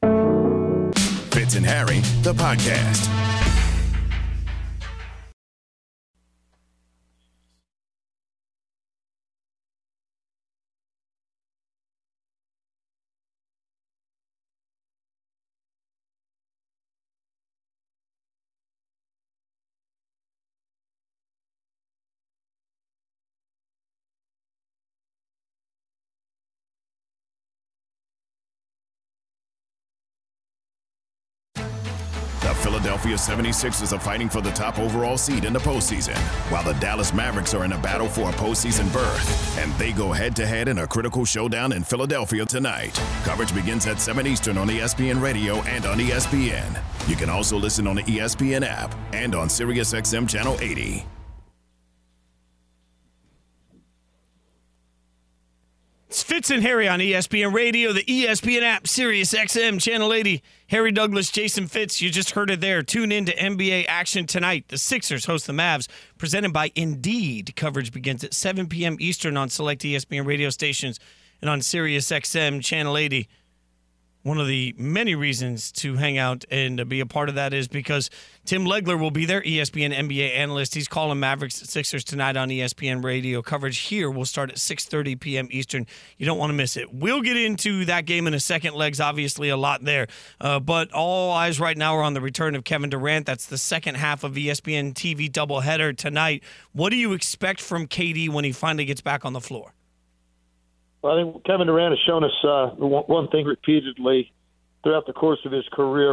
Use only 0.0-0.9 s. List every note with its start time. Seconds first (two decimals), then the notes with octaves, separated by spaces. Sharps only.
0.02 F#2 A3
0.23 D#3 F#3
0.44 F#2
0.65 D#3 F#3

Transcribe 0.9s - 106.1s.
Fitz and Harry, the podcast. Philadelphia 76ers are fighting for the top overall seed in the postseason, while the Dallas Mavericks are in a battle for a postseason berth. And they go head to head in a critical showdown in Philadelphia tonight. Coverage begins at 7 Eastern on ESPN Radio and on ESPN. You can also listen on the ESPN app and on SiriusXM Channel 80. It's Fitz and Harry on ESPN Radio, the ESPN app, Sirius XM, Channel 80. Harry Douglas, Jason Fitz, you just heard it there. Tune in to NBA action tonight. The Sixers host the Mavs, presented by Indeed. Coverage begins at 7 p.m. Eastern on select ESPN radio stations and on Sirius XM, Channel 80 one of the many reasons to hang out and be a part of that is because Tim Legler will be there, ESPN NBA analyst. He's calling Mavericks Sixers tonight on ESPN Radio. Coverage here will start at 6:30 p.m. Eastern. You don't want to miss it. We'll get into that game in a second. Legs obviously a lot there, uh, but all eyes right now are on the return of Kevin Durant. That's the second half of ESPN TV doubleheader tonight. What do you expect from KD when he finally gets back on the floor? Well, I think Kevin Durant has shown us uh, one thing repeatedly throughout the course of his career.